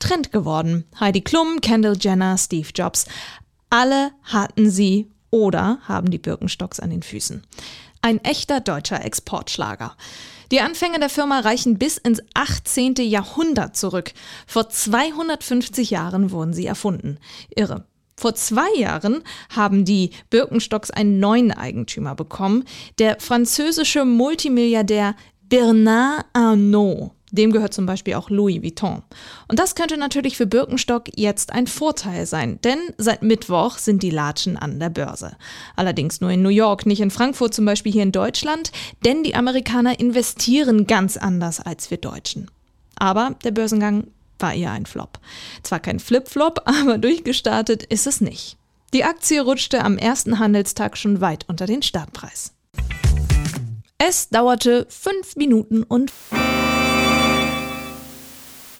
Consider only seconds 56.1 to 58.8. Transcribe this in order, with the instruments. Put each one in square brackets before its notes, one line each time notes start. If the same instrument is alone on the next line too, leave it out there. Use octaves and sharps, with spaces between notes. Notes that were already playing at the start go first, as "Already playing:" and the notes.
[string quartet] D#2 C3 D6 E6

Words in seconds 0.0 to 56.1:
Trend geworden. Heidi Klum, Kendall Jenner, Steve Jobs. Alle hatten sie oder haben die Birkenstocks an den Füßen. Ein echter deutscher Exportschlager. Die Anfänge der Firma reichen bis ins 18. Jahrhundert zurück. Vor 250 Jahren wurden sie erfunden. Irre. Vor zwei Jahren haben die Birkenstocks einen neuen Eigentümer bekommen, der französische Multimilliardär Bernard Arnault. Dem gehört zum Beispiel auch Louis Vuitton. Und das könnte natürlich für Birkenstock jetzt ein Vorteil sein, denn seit Mittwoch sind die Latschen an der Börse. Allerdings nur in New York, nicht in Frankfurt zum Beispiel hier in Deutschland, denn die Amerikaner investieren ganz anders als wir Deutschen. Aber der Börsengang war eher ein Flop. Zwar kein Flip-Flop, aber durchgestartet ist es nicht. Die Aktie rutschte am ersten Handelstag schon weit unter den Startpreis. Es dauerte 5 Minuten und